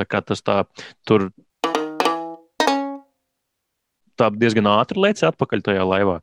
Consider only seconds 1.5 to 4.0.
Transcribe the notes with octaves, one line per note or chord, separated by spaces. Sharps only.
E3
D#3
F#3
E3
D#4
C#4